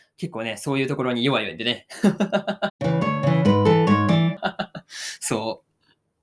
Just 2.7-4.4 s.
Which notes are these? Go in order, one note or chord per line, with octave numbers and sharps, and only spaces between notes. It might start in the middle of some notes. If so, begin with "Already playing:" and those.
C#3 E3
D2 C#5
C#3 E3
G#2 B4
E3 A4
G#2 C#5
E3 D5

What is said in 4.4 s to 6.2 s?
そう。